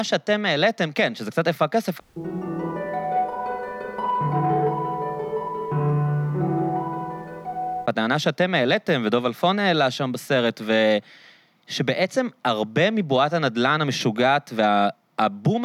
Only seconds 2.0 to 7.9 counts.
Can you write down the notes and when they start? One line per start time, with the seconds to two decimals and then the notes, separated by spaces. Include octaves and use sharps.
2.16 E3
2.24 F#3 F#4
2.41 D4
2.47 E3
2.59 B4
2.76 D5
2.93 F#5
3.12 B4
3.28 B5
3.46 B4
3.63 D5
3.80 B4
3.98 B5
4.15 B4
4.21 D3
4.32 E3 F#5
4.49 A4
4.67 B5
4.85 A4
5.01 D5
5.19 A4
5.36 B5
5.54 A4
5.71 D3 F#4
5.88 D4
6.06 B4
6.24 D4
6.34 F#3
6.40 E3 F#5
6.58 B4
6.76 B5
6.93 B4
7.10 D5
7.27 B4
7.45 F#5
7.62 B4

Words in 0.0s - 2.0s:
שאתם העליתם, כן, שזה קצת איפה הכסף,